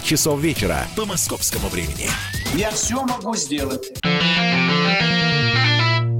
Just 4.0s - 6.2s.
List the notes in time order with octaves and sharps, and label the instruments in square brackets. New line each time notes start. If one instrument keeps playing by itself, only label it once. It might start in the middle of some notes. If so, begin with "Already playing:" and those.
[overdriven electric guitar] D3 [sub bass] F3
[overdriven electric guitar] E3 [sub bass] F3
[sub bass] F3 [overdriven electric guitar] A#3
[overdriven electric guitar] C3
D3
G3
[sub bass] E3 [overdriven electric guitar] A#3
[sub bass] F3
E3
D3
A#2
[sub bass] A#2 [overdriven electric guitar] C4
[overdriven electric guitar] D4
E4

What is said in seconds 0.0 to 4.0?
часов вечера по московскому времени. Я все могу сделать.